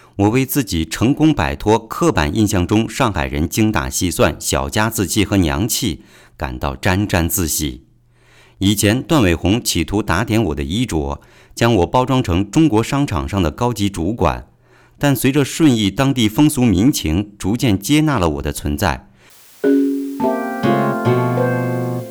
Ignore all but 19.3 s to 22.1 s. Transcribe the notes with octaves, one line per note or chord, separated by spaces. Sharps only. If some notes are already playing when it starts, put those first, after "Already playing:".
C#4 F#4 G#4
A#3 C4 G4 E5 A5
C#3 G#3 A3 C4 F4
B2 F3 F#4
B4 C5